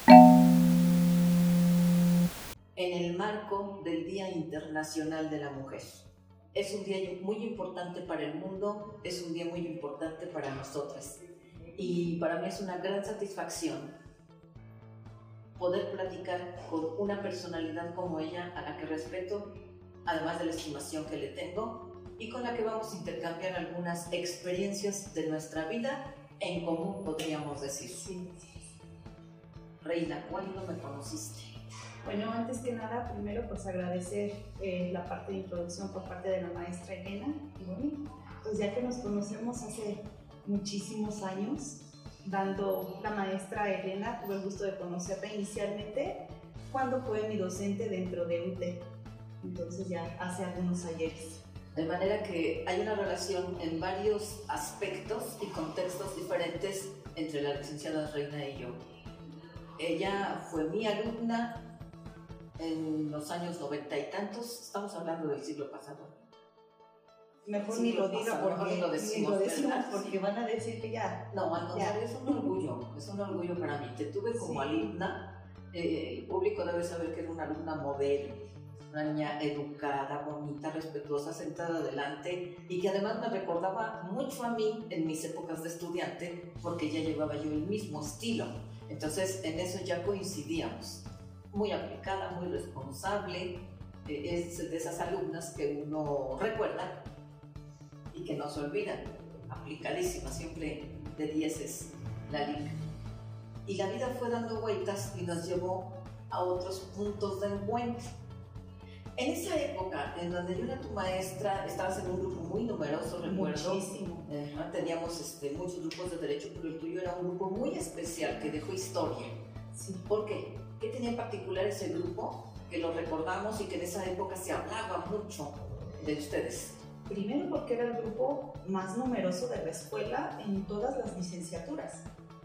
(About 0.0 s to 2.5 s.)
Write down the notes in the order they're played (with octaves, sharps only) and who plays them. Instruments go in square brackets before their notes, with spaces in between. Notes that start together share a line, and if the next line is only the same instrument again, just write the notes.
[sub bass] F3 [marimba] B3 D#5 F#5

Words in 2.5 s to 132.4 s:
en el marco del Día Internacional de la Mujer. Es un día muy importante para el mundo, es un día muy importante para nosotras y para mí es una gran satisfacción poder platicar con una personalidad como ella a la que respeto, además de la estimación que le tengo y con la que vamos a intercambiar algunas experiencias de nuestra vida en común, podríamos decir. Sí. Reina, ¿cuándo me conociste? Bueno, antes que nada, primero pues agradecer eh, la parte de introducción por parte de la maestra Elena. Y bueno, pues ya que nos conocemos hace muchísimos años, dando la maestra Elena, tuve el gusto de conocerla inicialmente cuando fue mi docente dentro de UT. Entonces ya hace algunos ayeres. De manera que hay una relación en varios aspectos y contextos diferentes entre la licenciada Reina y yo. Ella fue mi alumna en los años noventa y tantos, estamos hablando del siglo pasado. Mejor Sí, ni lo pasado, porque, ni lo decimos, ni lo decimos porque van a decir que ya. No, al contrario, es un orgullo, es un orgullo para mí. Te tuve como Sí. alumna, eh, el público debe saber que era una alumna modelo, una niña educada, bonita, respetuosa, sentada adelante y que además me recordaba mucho a mí en mis épocas de estudiante porque ya llevaba yo el mismo estilo. Entonces en eso ya coincidíamos. Muy aplicada, muy responsable, eh, es de esas alumnas que uno recuerda y que no se olvidan. Aplicadísima, siempre de dieces la liga. Y la vida fue dando vueltas y nos llevó a otros puntos de encuentro. En esa época, en donde yo era tu maestra, estabas en un grupo muy numeroso, recuerdo. Muchísimo. Ajá, teníamos este, muchos grupos de derecho, pero el tuyo era un grupo muy especial que dejó historia. Sí. ¿Por qué? ¿Qué tenía en particular ese grupo? Que lo recordamos y que en esa época se hablaba mucho de ustedes. Primero porque era el grupo más numeroso de la escuela en todas las licenciaturas.